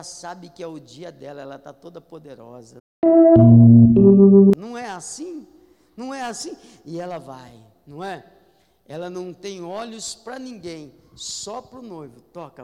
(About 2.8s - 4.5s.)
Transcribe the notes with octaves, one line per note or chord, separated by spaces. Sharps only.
E4
A#2
G3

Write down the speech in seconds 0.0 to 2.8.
sabe que é o dia dela, ela está toda poderosa.